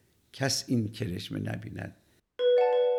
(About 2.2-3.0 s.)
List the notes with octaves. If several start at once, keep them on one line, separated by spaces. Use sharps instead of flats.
B4
D5 F#5 A5
B4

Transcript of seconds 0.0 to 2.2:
کس این کرشمه نبیند